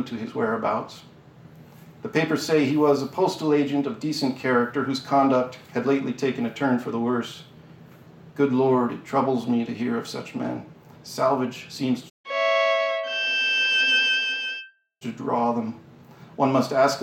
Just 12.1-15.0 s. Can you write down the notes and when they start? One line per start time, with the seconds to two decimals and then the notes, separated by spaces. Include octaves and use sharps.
12.28 C#5 E5
13.08 G6 E7